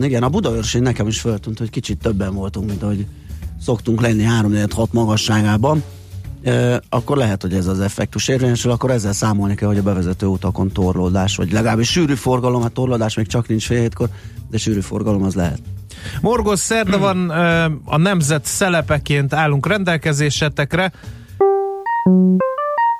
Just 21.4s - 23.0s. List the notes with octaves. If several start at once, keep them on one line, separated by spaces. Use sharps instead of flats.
G4
A#5
F#3
C5
D5
A#5